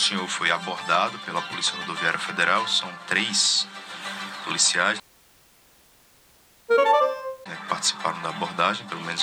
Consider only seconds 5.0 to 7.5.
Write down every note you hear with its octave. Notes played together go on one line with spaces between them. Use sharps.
A#4
C#5
A5
D5
C5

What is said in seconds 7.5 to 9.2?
né, que participaram da abordagem, pelo menos